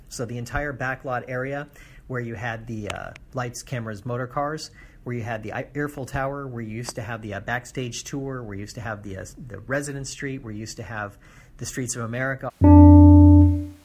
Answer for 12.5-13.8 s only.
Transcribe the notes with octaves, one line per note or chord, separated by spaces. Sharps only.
F2 D4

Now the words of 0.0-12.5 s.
So the entire back lot area where you had the uh, lights, cameras, motor cars, where you had the Eiffel Tower, where you used to have the uh, backstage tour, where you used to have the uh, the residence street, where you used to have the streets of America.